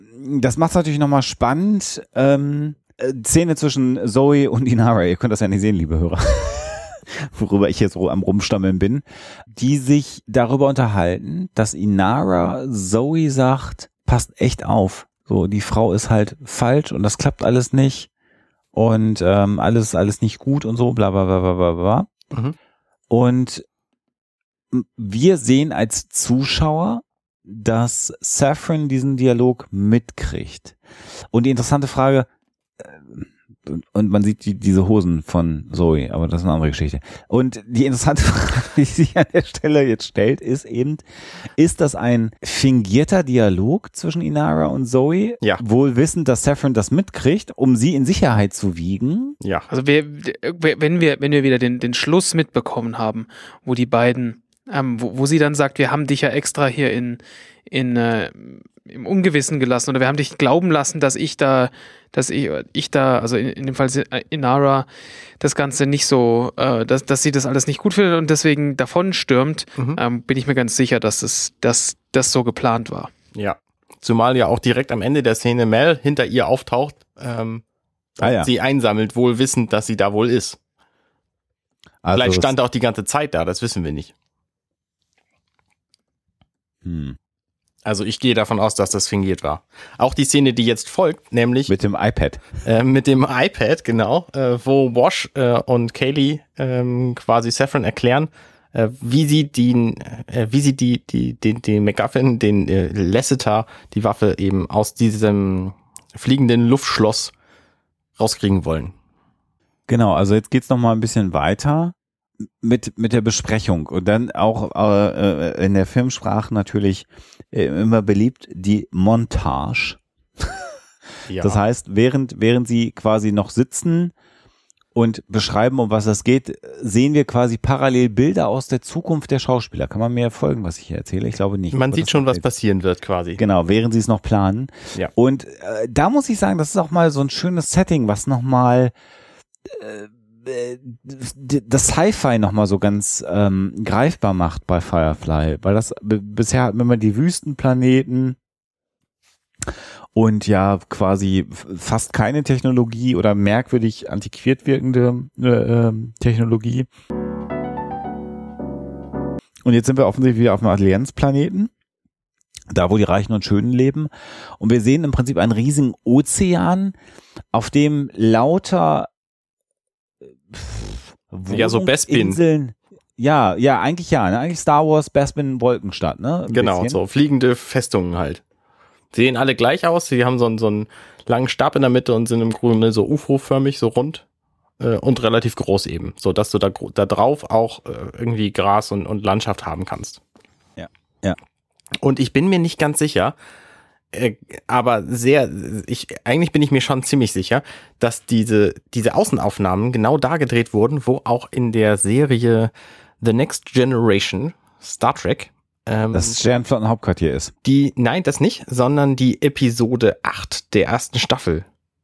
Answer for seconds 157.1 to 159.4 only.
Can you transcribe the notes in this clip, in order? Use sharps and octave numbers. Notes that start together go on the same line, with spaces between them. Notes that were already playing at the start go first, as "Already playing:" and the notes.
Already playing: D2 D3 F#3 B3
D2 D3 F#3 B3 E5
F#5
A5
G5
D2 D3 F#3 B3 F#5
C#2 C#3 F#3 B3 D4
C#2 C#3 F#3 B3 D4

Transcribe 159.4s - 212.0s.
Und jetzt sind wir offensichtlich wieder auf einem Allianzplaneten, da wo die Reichen und Schönen leben. Und wir sehen im Prinzip einen riesigen Ozean, auf dem lauter ja, so Bespin. Inseln. Ja, ja, eigentlich ja. Ne? Eigentlich Star Wars, Bespin, Wolkenstadt, ne? Ein genau, bisschen. so fliegende Festungen halt. Sehen alle gleich aus. Sie haben so, einen, so einen langen Stab in der Mitte und sind im Grunde so UFO-förmig, so rund äh, und relativ groß eben, so dass du da, da drauf auch äh, irgendwie Gras und, und Landschaft haben kannst. Ja, ja. Und ich bin mir nicht ganz sicher, äh, aber sehr, ich, eigentlich bin ich mir schon ziemlich sicher, dass diese, diese Außenaufnahmen genau da gedreht wurden, wo auch in der Serie The Next Generation Star Trek ähm, das Sternflottenhauptquartier ist. Die, nein, das nicht, sondern die Episode 8 der ersten Staffel